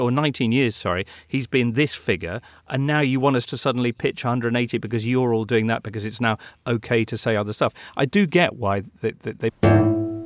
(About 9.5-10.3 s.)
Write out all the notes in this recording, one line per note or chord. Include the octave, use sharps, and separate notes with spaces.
E2 G#2
A2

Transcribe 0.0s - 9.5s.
or 19 years, sorry, he's been this figure, and now you want us to suddenly pitch 180 because you're all doing that because it's now okay to say other stuff. I do get why they, they